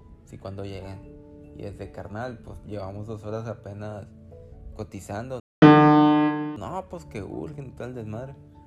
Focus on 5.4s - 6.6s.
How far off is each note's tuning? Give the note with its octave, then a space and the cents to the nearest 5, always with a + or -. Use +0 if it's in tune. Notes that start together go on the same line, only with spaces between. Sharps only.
D3 +40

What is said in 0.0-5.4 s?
Si cuando lleguen. Y desde carnal, pues llevamos dos horas apenas cotizando.